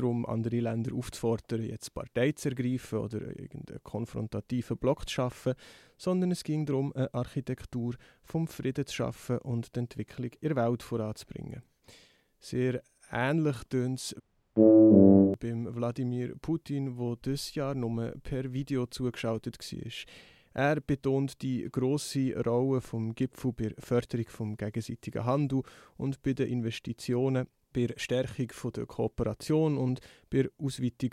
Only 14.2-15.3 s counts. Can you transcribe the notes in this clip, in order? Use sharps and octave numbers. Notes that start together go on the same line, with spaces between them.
A2
G2